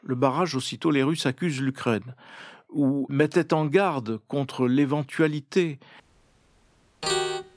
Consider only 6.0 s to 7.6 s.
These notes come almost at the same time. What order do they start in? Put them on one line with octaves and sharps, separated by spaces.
D#3 G4 F#4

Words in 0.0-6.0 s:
Le barrage, aussitôt, les Russes accusent l'Ukraine ou mettaient en garde contre l'éventualité